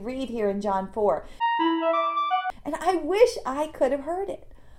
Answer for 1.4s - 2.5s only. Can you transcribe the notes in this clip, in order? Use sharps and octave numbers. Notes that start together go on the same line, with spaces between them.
A#5
E4
E5
D6
D6
F#5